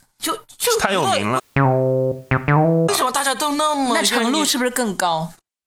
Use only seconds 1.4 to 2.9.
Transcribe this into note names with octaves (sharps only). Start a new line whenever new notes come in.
C#3
C3
C3
D3
D#3
E3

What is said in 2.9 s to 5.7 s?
为什么大家都那么那程度是不是更高？